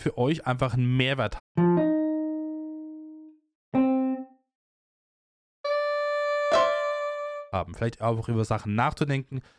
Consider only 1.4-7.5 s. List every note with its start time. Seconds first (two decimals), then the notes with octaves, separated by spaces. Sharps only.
1.57 F3
1.77 D#4
3.75 C4
5.65 D5
6.52 C5 E5 F5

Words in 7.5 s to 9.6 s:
haben. Vielleicht auch über Sachen nachzudenken,